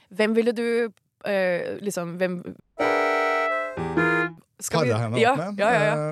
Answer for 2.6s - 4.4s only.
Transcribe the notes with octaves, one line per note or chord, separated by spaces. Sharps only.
D4 G#4 A#4 B4 E5 F#5 G5
C5
E2 G4
E3 F4 G#4 A#4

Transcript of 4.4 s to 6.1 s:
skal vi, Para henne ja, opp med. ja, ja, ja.